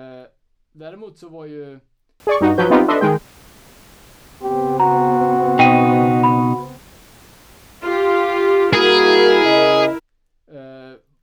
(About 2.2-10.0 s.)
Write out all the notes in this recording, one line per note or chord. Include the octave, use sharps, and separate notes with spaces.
G#4 D5 C#6
G2 D#4 F#4
F3 F#3 B4 G6
B3 C4 D#4 F4 G4 B4
D4 A4 B4 D#5 E5 C6
D#3 G#3 G5
C#3 B3 C4 G4
F#4 A#5
B2 D#4 G5 D#7
B5
F4 G4
G3 A#3 E4 F#4 G#4 A#4
C#3 D#5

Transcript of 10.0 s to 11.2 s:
eh,